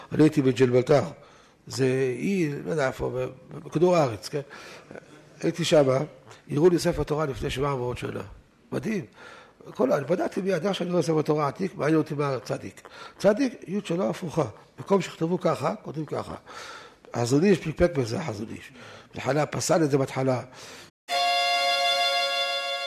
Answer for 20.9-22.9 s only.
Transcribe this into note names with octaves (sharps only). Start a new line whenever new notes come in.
C#5 F5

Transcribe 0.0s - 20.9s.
אני הייתי בג'לבלתר, זה אי, לא יודע איפה, בכדור הארץ, כן? הייתי שמה, הראו לי ספר תורה לפני 700 שנה. מדהים. כל, אני בדקתי מיד, שאני רואה ספר תורה עתיק, מעניין אותי מה צדיק. צדיק, יוד שלו הפוכה. במקום שיכתבו ככה, כותבים ככה. החזון איש פקפק בזה, החזון איש. בהתחלה פסל את זה בהתחלה,